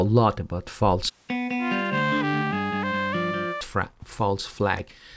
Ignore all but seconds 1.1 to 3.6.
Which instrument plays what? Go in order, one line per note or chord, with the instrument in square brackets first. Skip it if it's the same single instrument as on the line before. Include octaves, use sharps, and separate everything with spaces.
[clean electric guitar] B3
B3
[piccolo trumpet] F4
[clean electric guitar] G3
[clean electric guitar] D2 [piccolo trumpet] C5
[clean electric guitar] D3
[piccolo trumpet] G4
[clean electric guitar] D2
[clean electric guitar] G2 [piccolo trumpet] G#4
[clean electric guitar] G2
[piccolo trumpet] C5
[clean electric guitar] G2
[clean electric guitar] F3 [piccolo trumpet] D5
[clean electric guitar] F3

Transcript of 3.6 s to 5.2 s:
fra- false flag.